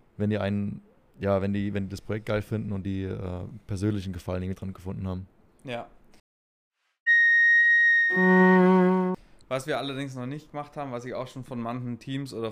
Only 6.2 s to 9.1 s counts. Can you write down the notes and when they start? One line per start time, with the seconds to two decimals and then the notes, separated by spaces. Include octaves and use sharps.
7.07 A#6
8.14 F#3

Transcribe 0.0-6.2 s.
Wenn die einen, ja, wenn die, wenn die das Projekt geil finden und die äh, persönlichen Gefallen irgendwie dran gefunden haben. Ja.